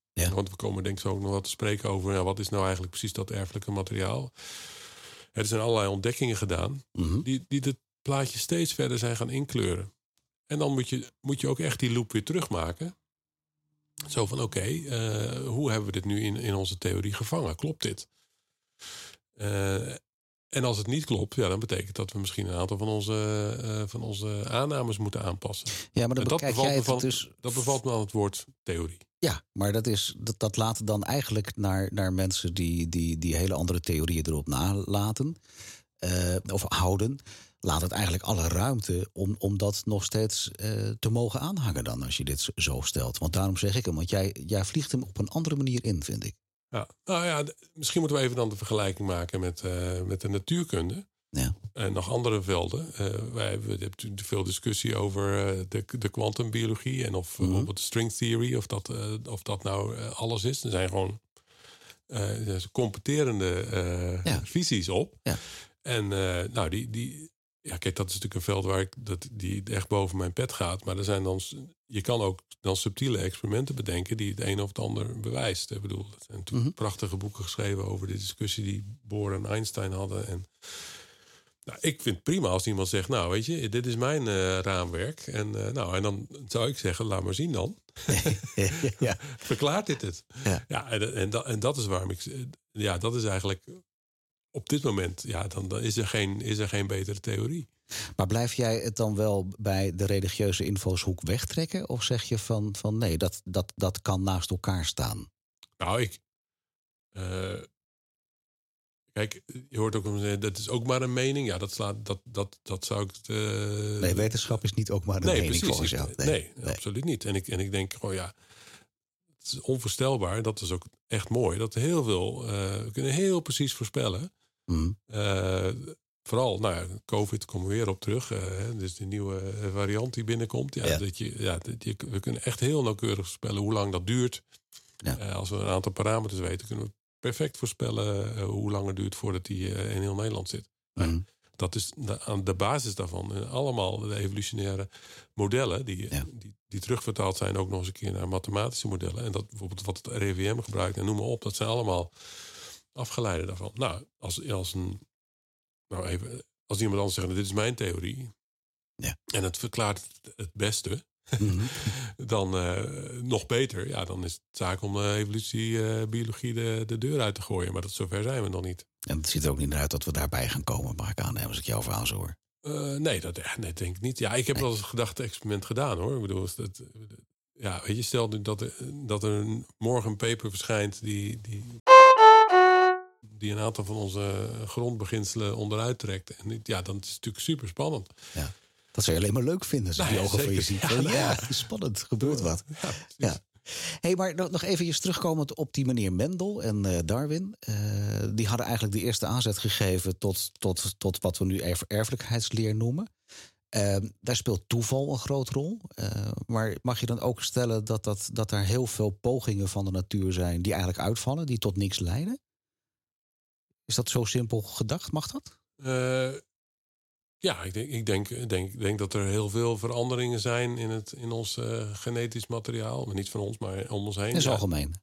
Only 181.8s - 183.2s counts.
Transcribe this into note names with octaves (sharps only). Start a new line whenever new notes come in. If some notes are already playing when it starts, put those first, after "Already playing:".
C5
A4
F#4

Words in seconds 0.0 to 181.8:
Ja. Want we komen denk ik zo ook nog wat te spreken over ja, wat is nou eigenlijk precies dat erfelijke materiaal. Er zijn allerlei ontdekkingen gedaan Mhm. die, die het plaatje steeds verder zijn gaan inkleuren. En dan moet je, moet je ook echt die loop weer terugmaken. Zo van oké, eh, hoe hebben we dit nu in, in onze theorie gevangen? Klopt dit? Eh, en als het niet klopt, ja, dan betekent dat we misschien een aantal van onze, eh, van onze aannames moeten aanpassen. Ja, maar dan dat bekijk bevalt, jij het van, dus... dat bevalt me aan het woord theorie. Ja, maar dat, is, dat, dat laat dan eigenlijk naar, naar mensen die, die, die hele andere theorieën erop nalaten. eh, of houden. Laat het eigenlijk alle ruimte om, om dat nog steeds eh, te mogen aanhangen dan. Als je dit zo stelt. Want daarom zeg ik hem. Want jij, jij vliegt hem op een andere manier in, vind ik. Ja, nou ja, misschien moeten we even dan de vergelijking maken met, eh, met de natuurkunde. Ja. En nog andere velden. Eh, wij hebben, we hebben natuurlijk veel discussie over eh, de, de kwantumbiologie. En of Mhm. bijvoorbeeld string theory, of dat, of dat nou alles is. Er zijn gewoon competerende Ja. visies op. Ja. En nou, die, die, ja, kijk, dat is natuurlijk een veld waar ik dat, die echt boven mijn pet gaat. Maar er zijn dan, je kan ook dan subtiele experimenten bedenken die het een of het ander bewijst. Ik bedoel, er zijn toen Mhm. prachtige boeken geschreven over de discussie die Bohr en Einstein hadden. En nou, ik vind het prima als iemand zegt, nou weet je, dit is mijn eh, raamwerk. En, eh, nou, en dan zou ik zeggen, laat maar zien dan. ja. Verklaart dit het? Ja. Ja, en, en, dat, en dat is waarom ik. Ja, dat is eigenlijk. Op dit moment, ja, dan, dan is, er geen, is er geen betere theorie. Maar blijf jij het dan wel bij de religieuze invalshoek wegtrekken? Of zeg je van, van nee, dat, dat, dat kan naast elkaar staan? Nou, ik. eh, kijk, je hoort ook zeggen, dat is ook maar een mening. Ja, dat, slaat, dat, dat, dat zou ik. eh, Nee, wetenschap is niet ook maar een nee, mening precies. volgens jou. nee, absoluut niet. En ik, en ik denk gewoon, ja. Het is onvoorstelbaar. Dat is ook echt mooi. Dat heel veel. eh, we kunnen heel precies voorspellen. Mhm. Eh, vooral, nou COVID komen we weer op terug. eh, hè, dus die nieuwe eh, variant die binnenkomt. Ja, Ja. Dat je, ja, dat je, we kunnen echt heel nauwkeurig voorspellen hoe lang dat duurt. Ja. Als we een aantal parameters weten, kunnen we perfect voorspellen hoe lang het duurt voordat die in heel Nederland zit. Mhm. Dat is de, aan de basis daarvan. En allemaal de evolutionaire modellen die, Ja. die, die terugvertaald zijn ook nog eens een keer naar mathematische modellen. En dat bijvoorbeeld wat het RIVM gebruikt en noem maar op. Dat zijn allemaal afgeleiden daarvan. Nou, als, als een nou even, als iemand anders zegt, dit is mijn theorie. Ja. En het verklaart het, beste. Mhm. Dan eh, nog beter. Ja, dan is het zaak om de evolutie, eh, biologie de, de deur uit te gooien. Maar dat zover zijn we nog niet. En het ziet er ook niet naar uit dat we daarbij gaan komen, mag ik aannemen, als ik jouw verhaal zo hoor. Eh, nee, dat nee, denk ik niet. Ja, ik heb wel eens een gedachte-experiment gedaan hoor. Ik bedoel, dat, ja, weet je, stel nu dat er, dat er morgen een paper verschijnt die, die,